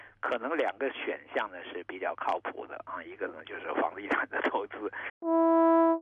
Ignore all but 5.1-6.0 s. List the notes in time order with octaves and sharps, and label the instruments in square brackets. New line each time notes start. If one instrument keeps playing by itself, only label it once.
[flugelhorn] E4